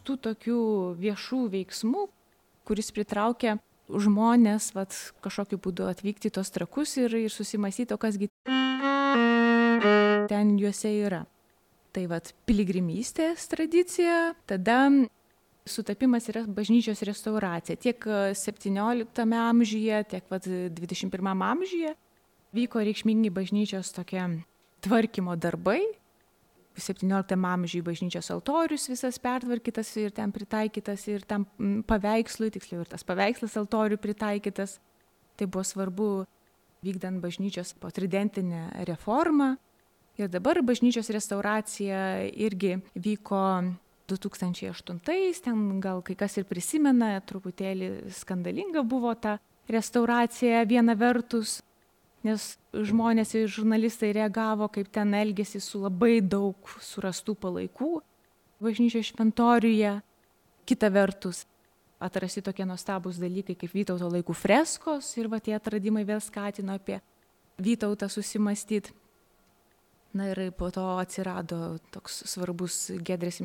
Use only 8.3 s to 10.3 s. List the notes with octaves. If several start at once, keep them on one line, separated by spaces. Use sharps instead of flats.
C4
C#4
A#3
G#3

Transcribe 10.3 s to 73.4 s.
ten juose yra. Tai vad piligrimystės tradicija, tada sutapimas yra bažnyčios restauracija. Tiek 17 amžiuje, tiek vat, 21 amžiuje vyko reikšmingi bažnyčios tokie tvarkymo darbai, 17 amžiui bažnyčios altorius visas pertvarkytas ir ten pritaikytas ir tam paveikslui, tiksliau ir tas paveikslas altoriui pritaikytas. Tai buvo svarbu vykdant bažnyčios potridentinę reformą. Ir dabar bažnyčios restauracija irgi vyko 2008, ten gal kai kas ir prisimena, truputėlį skandalinga buvo ta restauracija viena vertus, nes žmonės ir žurnalistai reagavo, kaip ten elgėsi su labai daug surastų palaikų bažnyčios šventoriuje. Kita vertus, atrasti tokie nuostabus dalykai kaip Vytauto laikų freskos ir va tie atradimai vėl skatino apie Vytautą susimastyti. Na ir po to atsirado toks svarbus Gedrės